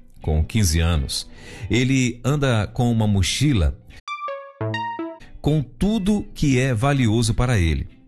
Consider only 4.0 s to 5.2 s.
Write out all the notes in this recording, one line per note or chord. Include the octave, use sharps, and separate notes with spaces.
D6
C#5
A2
A#5
E4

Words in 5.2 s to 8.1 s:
com tudo que é valioso para ele.